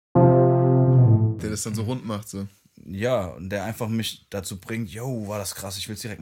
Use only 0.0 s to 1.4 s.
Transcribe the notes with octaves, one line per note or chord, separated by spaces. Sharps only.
C3 F3
C3
B2
A2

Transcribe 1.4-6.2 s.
Der das dann so rund macht, so. ja, und der einfach mich dazu bringt, yo, war das krass, ich will es direkt